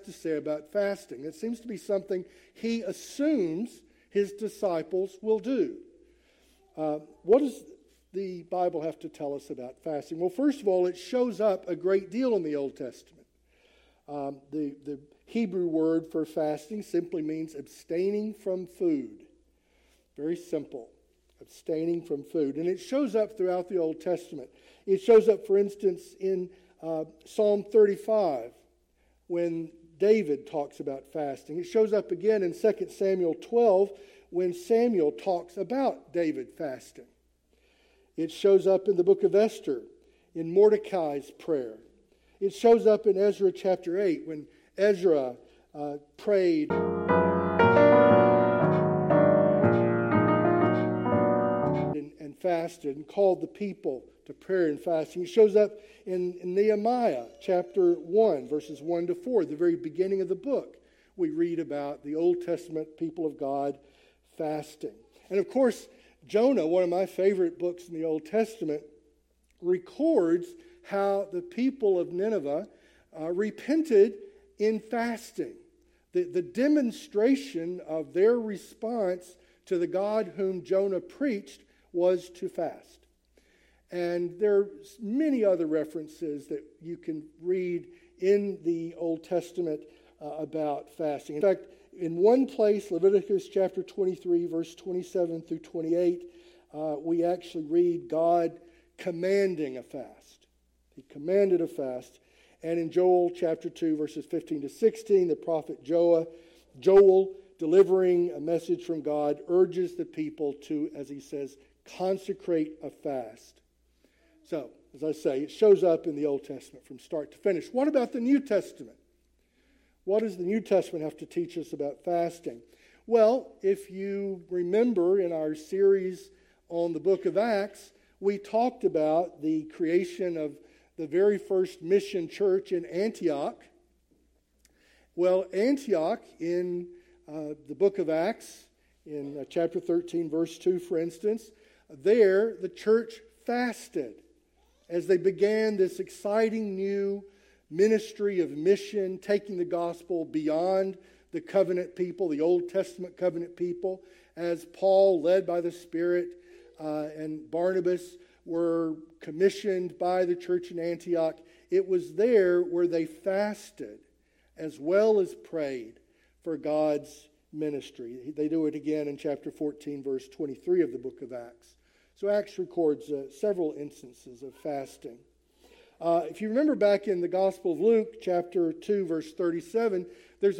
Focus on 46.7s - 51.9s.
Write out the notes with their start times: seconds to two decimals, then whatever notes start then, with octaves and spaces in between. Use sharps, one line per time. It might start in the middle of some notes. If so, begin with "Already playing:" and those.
Already playing: F#2 F3 G#3 A#4
47.09 F#2 F3 G#3 B4
47.59 A#2 F#3 A#4
47.76 D4
47.92 B3
48.10 A#2 F#3
48.60 G#2 D#3 F#3
49.10 G#2 D#3 F#3 D4
49.60 A#2 F3 G#3
50.11 A#2 F3 G#3 D#4
50.28 D#4
50.45 F4
50.61 A#2 F#3 D#4
51.05 B3
51.12 A#2 F#3 D4
51.62 F2 D3 F#3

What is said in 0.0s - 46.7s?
to say about fasting. It seems to be something he assumes his disciples will do. Uh, what is the Bible have to tell us about fasting? Well, first of all, it shows up a great deal in the Old Testament. Um, the, the Hebrew word for fasting simply means abstaining from food. Very simple. Abstaining from food. And it shows up throughout the Old Testament. It shows up, for instance, in uh, Psalm 35 when David talks about fasting. It shows up again in 2 Samuel 12 when Samuel talks about David fasting. It shows up in the book of Esther in Mordecai's prayer. It shows up in Ezra chapter 8 when Ezra uh, prayed